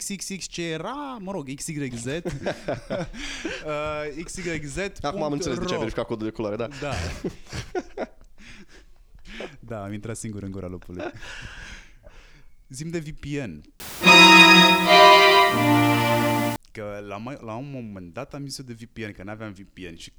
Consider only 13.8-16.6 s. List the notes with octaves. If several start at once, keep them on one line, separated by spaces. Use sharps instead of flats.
F3 F#3 E4 A#5 D#6 G#6
F4 G4 D#5 F5 B5 D6
A#2 D4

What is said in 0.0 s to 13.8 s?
XXXX ce era, mă rog, XYZ, uh, XYZ. Acum am înțeles de ce ai verificat codul de culoare, da. Da. da, am intrat singur în gura lupului. Zim de VPN